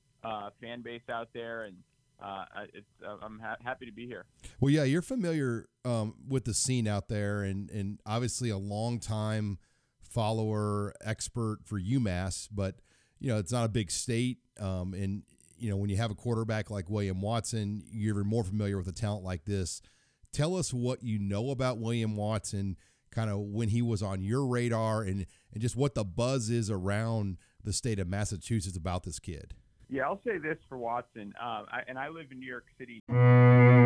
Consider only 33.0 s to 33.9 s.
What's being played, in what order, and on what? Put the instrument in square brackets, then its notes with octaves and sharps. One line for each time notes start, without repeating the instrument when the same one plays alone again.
[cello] B2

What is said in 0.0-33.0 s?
uh, fan base out there, and uh, uh, I'm ha- happy to be here. Well, yeah, you're familiar um, with the scene out there, and and obviously a long time follower, expert for UMass, but you know it's not a big state, um, and you know when you have a quarterback like William Watson, you're even more familiar with a talent like this Tell us what you know about William Watson, kind of when he was on your radar, and, and just what the buzz is around the state of Massachusetts about this kid. Yeah, I'll say this for Watson, um, I, and I live in New York City